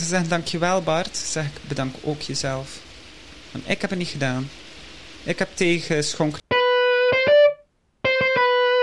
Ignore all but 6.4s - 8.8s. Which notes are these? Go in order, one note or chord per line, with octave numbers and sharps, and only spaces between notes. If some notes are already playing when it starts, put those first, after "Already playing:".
B4
C5
D5
C5
C5
B4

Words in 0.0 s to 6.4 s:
zeggen, dankjewel Bart. zeg ik, bedank ook jezelf. Want ik heb het niet gedaan. Ik heb tegengeschonken